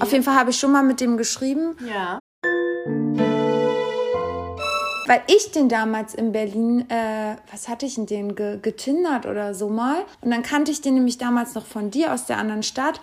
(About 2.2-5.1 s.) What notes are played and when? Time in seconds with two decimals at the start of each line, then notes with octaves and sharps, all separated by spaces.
2.44 F4 B4 A6
2.86 D3 A#3 D4
3.18 A3 B4
4.14 F2 F5 C6
4.59 D5 C#6 E6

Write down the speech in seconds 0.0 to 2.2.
Auf jeden Fall habe ich schon mal mit dem geschrieben, Ja.